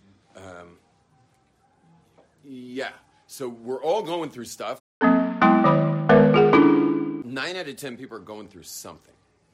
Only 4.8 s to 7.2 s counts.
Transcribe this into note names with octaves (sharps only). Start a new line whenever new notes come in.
F#3 A#3 C4 A4
F#3 G#3 B3 E4 G5 C6
D#3 F#3 C5 B5
D#3 G#3 B3 A#4 B4 E5
F4 G#4 F#5
C#4 D4 E4 F4 A4